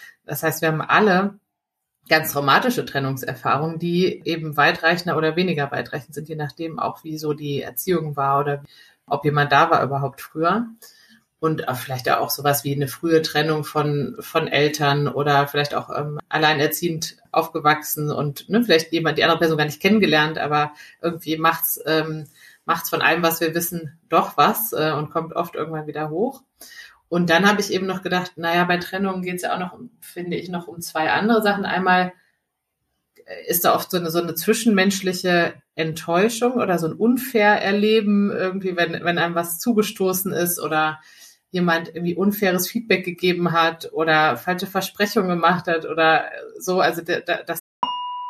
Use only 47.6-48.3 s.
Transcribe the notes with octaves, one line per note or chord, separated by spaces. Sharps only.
B5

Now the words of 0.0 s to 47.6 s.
Das heißt, wir haben alle ganz traumatische Trennungserfahrungen, die eben weitreichender oder weniger weitreichend sind, je nachdem auch, wie so die Erziehung war oder ob jemand da war überhaupt früher. Und vielleicht auch sowas wie eine frühe Trennung von, von Eltern oder vielleicht auch ähm, alleinerziehend aufgewachsen und ne, vielleicht jemand, die andere Person gar nicht kennengelernt, aber irgendwie macht's, ähm, macht's von allem, was wir wissen, doch was äh, und kommt oft irgendwann wieder hoch. Und dann habe ich eben noch gedacht, naja, bei Trennungen geht es ja auch noch, finde ich, noch um zwei andere Sachen. Einmal äh, ist da oft so eine, so eine zwischenmenschliche Enttäuschung oder so ein unfair Erleben, irgendwie, wenn, wenn einem was zugestoßen ist oder jemand irgendwie unfaires Feedback gegeben hat oder falsche Versprechungen gemacht hat oder so, also dass